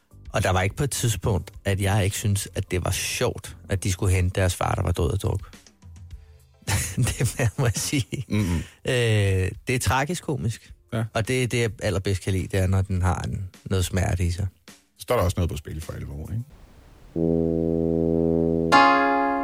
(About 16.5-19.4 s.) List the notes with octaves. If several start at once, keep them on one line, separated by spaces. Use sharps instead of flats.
E2
C#4 F4 G#4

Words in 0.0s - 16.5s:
Og der var ikke på et tidspunkt, at jeg ikke synes, at det var sjovt, at de skulle hente deres far, der var død af druk. det må jeg sige. Mm-hmm. Øh, det er tragisk komisk. Ja. Og det er det, jeg allerbedst kan lide, det er, når den har en, noget smerte i sig. Står der også noget på spil for alvor, ikke?